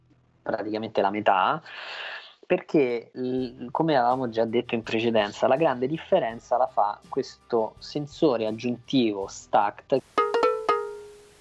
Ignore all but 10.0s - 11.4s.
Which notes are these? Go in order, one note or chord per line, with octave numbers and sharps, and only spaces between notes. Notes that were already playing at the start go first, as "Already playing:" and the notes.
G#4 A#4
A#4
A4 B4
G#4 A#4